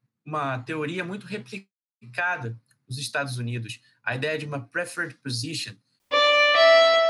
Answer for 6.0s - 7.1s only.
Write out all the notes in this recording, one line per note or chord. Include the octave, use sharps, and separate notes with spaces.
D5
E5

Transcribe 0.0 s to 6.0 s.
uma teoria muito replicada nos Estados Unidos, a ideia de uma preferred position.